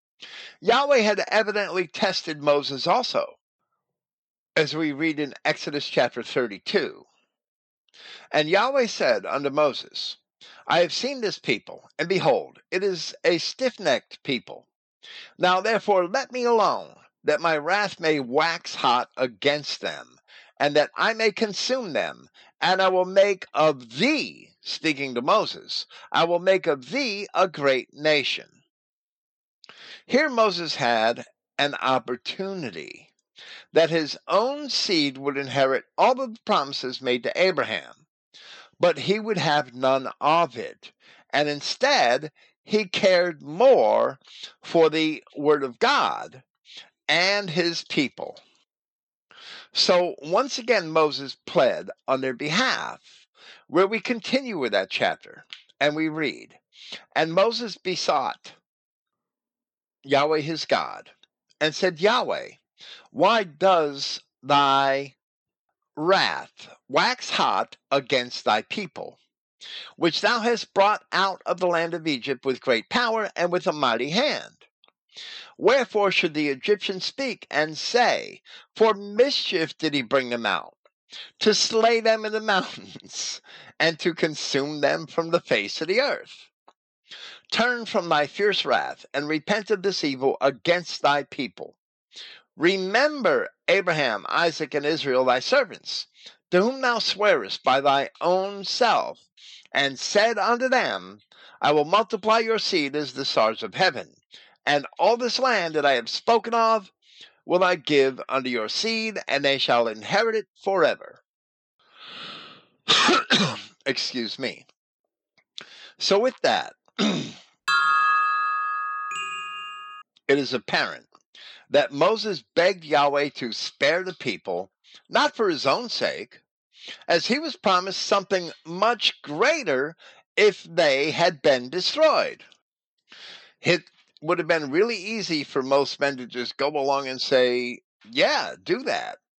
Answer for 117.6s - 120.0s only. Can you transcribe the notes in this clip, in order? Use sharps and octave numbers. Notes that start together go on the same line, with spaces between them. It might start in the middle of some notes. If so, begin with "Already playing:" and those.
C#6 D#6 F6 G#6 E7
D#7 F7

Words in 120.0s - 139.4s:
is apparent that Moses begged Yahweh to spare the people, not for his own sake, as he was promised something much greater if they had been destroyed. It would have been really easy for most men to just go along and say, yeah, do that.